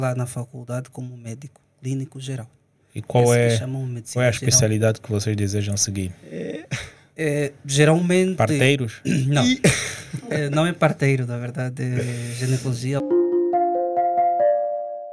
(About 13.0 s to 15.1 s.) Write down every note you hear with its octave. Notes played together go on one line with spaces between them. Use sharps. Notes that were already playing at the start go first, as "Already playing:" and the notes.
Already playing: D4 C5
F4
F4
F5
C5
F5
F5
D5